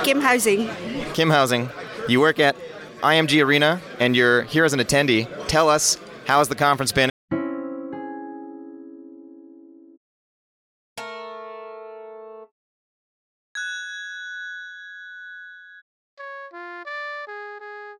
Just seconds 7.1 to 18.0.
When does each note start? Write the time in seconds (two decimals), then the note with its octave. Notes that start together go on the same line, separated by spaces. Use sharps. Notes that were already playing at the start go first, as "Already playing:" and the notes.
7.31 C4 C#4 E4
7.92 G#4
10.97 A3 A#4
13.55 F#6 G#6
16.19 C#5
16.53 F4
16.86 D5
17.27 G#4
17.60 G#4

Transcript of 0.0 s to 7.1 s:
Kim Huizing. Kim Huizing. You work at IMG Arena and you're here as an attendee. Tell us, how has the conference been?